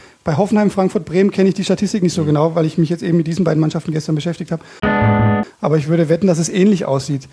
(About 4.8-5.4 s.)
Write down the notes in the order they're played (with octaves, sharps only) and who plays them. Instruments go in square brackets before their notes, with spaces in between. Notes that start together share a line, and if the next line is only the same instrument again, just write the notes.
[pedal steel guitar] G#3 B3 D4
[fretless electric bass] A2
A2